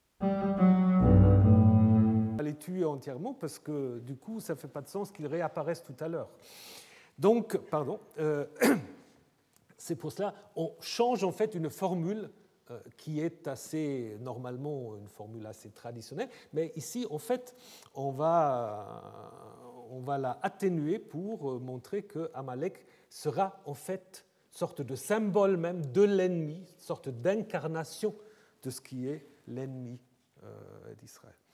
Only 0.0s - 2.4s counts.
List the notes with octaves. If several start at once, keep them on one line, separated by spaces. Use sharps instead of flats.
G3
F#3
B1 G2
A2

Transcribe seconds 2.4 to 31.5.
tuer entièrement, parce que du coup, ça ne fait pas de sens qu'ils réapparaissent tout à l'heure. Donc, pardon, euh, c'est pour cela on change en fait une formule qui est assez, normalement, une formule assez traditionnelle, mais ici, en fait, on va, on va la atténuer pour montrer que Amalek sera en fait sorte de symbole même de l'ennemi, sorte d'incarnation de ce qui est l'ennemi euh, d'Israël.